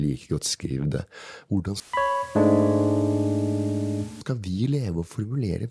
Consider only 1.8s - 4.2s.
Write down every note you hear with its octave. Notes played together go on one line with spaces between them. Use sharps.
C#5 B5
G#2 G#3 A3 D4